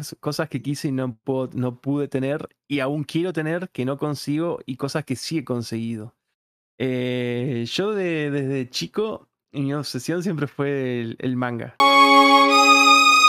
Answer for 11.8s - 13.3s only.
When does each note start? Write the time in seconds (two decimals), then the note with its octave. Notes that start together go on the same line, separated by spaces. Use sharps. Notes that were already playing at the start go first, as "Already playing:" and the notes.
Already playing: C#4 G#4 C#6
12.51 D#6